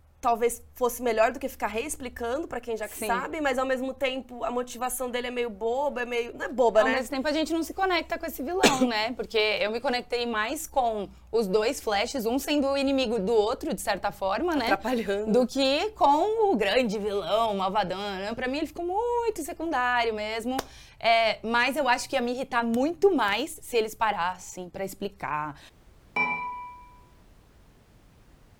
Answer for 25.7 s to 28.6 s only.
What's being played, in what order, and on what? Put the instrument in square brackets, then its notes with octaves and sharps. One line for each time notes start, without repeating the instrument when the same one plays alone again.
[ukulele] B5 [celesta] D7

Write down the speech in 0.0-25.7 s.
talvez fosse melhor do que ficar reexplicando pra quem já que sabe, mas ao mesmo tempo a motivação dele é meio boba, é meio. Não é boba, Ao né? mesmo tempo, a gente não se conecta com esse vilão, né? Porque eu me conectei mais com os dois flashes, um sendo o inimigo do outro, de certa forma, né? Atrapalhando. Do que com o grande vilão, malvadão. né? Pra mim, ele ficou muito secundário mesmo. É, mas eu acho que ia me irritar muito mais se eles parassem pra explicar.